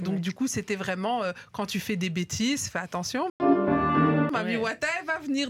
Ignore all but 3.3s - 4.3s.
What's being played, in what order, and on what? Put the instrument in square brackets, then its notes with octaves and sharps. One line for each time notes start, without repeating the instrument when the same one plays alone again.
[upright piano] G3 D4 F4
[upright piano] D#2 [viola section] D4
[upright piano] D#3 A#3